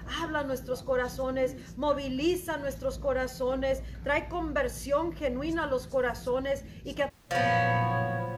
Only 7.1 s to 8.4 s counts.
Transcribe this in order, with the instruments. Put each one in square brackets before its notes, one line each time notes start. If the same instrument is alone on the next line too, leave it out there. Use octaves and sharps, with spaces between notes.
[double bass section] F#1 A#2 [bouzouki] F3 B3 [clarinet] C#5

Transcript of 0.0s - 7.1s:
habla nuestros corazones, moviliza nuestros corazones, trae conversión genuina a los corazones y que a